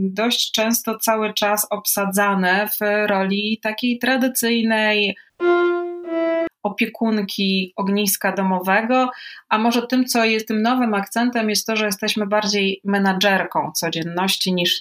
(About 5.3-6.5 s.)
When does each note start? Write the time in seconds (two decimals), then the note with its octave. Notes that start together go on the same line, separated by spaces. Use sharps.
5.41 F4
6.06 E4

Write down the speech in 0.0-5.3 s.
dość często cały czas obsadzane w roli takiej tradycyjnej